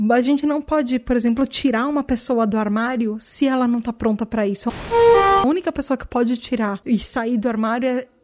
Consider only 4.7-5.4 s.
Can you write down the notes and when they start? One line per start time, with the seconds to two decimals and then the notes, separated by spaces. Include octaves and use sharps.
4.92 A#4
5.14 G4